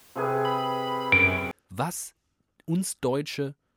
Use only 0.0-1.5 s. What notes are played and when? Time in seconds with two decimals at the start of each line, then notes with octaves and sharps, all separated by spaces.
0.15 C3 G#4 B4
0.45 B5
1.12 F#2 D7